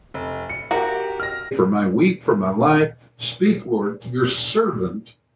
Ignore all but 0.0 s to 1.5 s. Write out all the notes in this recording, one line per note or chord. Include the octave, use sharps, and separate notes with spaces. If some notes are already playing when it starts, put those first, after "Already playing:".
F1
C#7
F#4 G4 A#4
F6 A#6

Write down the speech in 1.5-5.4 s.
for my week, for my life. Speak, Lord, your servant